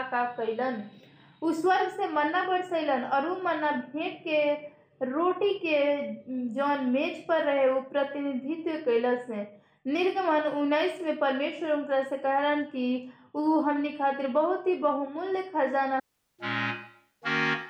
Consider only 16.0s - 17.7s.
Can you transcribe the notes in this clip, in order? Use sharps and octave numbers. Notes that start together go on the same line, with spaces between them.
A#2 G#3 C#4
D#3 A#3 C#4 F#4 A#4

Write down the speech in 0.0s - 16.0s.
का कैलन। उ स्वर्ग से मन्ना बरसैलन और उ मन्ना भेंट के, रोटी के जौन मेज पर रहे वो प्रतिनिधित्व कैलस है निर्गमन उन्नीस में परमेश्वर उनका से कहलन कि उ हमनी खातिर बहुत ही बहुमूल्य खजाना